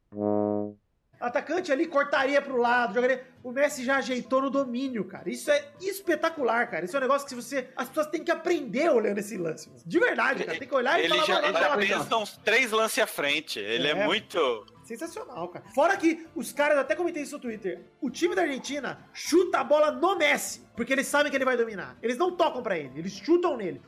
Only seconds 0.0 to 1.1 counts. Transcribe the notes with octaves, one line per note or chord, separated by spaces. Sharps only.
G#2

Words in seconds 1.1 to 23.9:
Atacante ali cortaria pro lado, jogaria... O Messi já ajeitou no domínio, cara. Isso é espetacular, cara. Isso é um negócio que você... As pessoas têm que aprender olhando esse lance. De verdade, cara. Tem que olhar e Ele falar... já, "Mano, ele já pensa cara." uns três lances à frente. Ele é, É. muito. Sensacional, cara. Fora que os caras, até comentei isso no Twitter, o time da Argentina chuta a bola no Messi. Porque eles sabem que ele vai dominar. Eles não tocam pra ele, eles chutam nele.